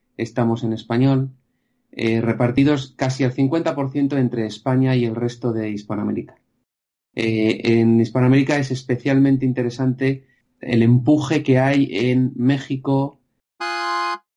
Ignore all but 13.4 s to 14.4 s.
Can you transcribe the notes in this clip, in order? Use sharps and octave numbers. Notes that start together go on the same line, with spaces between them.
F4 G#5 C6 D#6 F#6